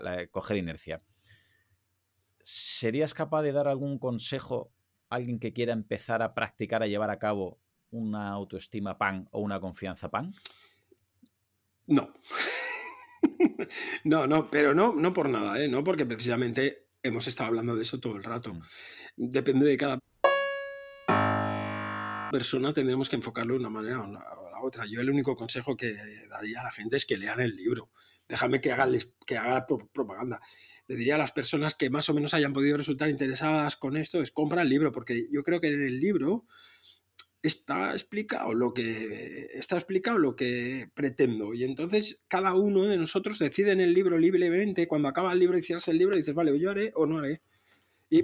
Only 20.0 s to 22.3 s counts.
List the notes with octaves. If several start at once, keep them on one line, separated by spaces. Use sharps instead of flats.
C#5
G#1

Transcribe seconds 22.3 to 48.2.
persona, tendremos que enfocarlo de una manera o la, o la otra. Yo el único consejo que daría a la gente es que lean el libro. Déjame que haga, que haga pro- propaganda. Le diría a las personas que más o menos hayan podido resultar interesadas con esto, es compra el libro, porque yo creo que en el libro está explicado lo que está explicado lo que pretendo. Y entonces cada uno de nosotros decide en el libro libremente cuando acaba el libro y cierras el libro dices vale yo haré o no haré y,